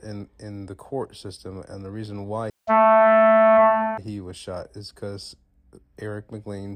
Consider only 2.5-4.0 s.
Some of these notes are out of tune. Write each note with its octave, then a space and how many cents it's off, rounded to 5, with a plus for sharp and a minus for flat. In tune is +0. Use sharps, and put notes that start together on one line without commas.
A3 +5